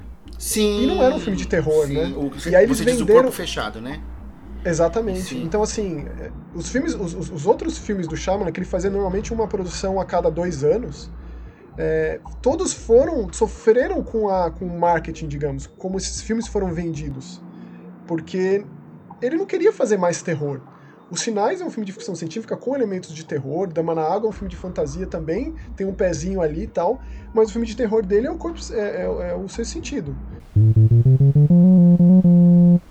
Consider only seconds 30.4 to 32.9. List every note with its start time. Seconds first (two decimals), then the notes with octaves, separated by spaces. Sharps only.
30.56 G#2
30.61 A2
30.76 A2
30.91 A#2
31.05 C3
31.20 C#3
31.35 D3
31.50 F3
31.64 F#3
31.78 F3
31.99 F3
32.09 F#3
32.24 F3